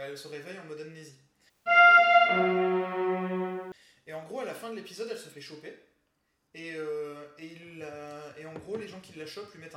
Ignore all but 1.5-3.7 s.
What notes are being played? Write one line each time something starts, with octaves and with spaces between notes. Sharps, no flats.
F5
F#3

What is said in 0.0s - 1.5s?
Elle se réveille en mode amnésie.